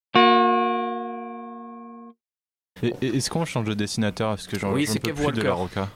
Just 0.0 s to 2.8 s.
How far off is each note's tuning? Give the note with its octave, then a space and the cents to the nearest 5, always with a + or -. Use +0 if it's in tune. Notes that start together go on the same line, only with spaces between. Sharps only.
A#3 +0 F#4 -40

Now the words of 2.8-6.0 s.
Et, et- Est-ce qu'on change de dessinateur Parce que j'en Oui, c'est peux Kev plus de Walker. la Roca.